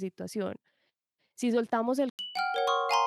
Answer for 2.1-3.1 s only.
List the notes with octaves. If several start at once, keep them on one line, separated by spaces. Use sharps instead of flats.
F#7
F#5 G5 F6
A#4 C#5 F#5
C6 C#6 D#6 F6
F5 G#5 A#5 C6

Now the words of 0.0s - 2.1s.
situación. Si soltamos el